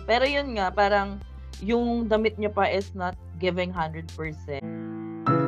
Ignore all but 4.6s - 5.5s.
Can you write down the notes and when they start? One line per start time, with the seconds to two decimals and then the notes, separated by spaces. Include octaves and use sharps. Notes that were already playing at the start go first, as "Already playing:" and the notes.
Already playing: A2 E3
5.26 C#3 E3 E6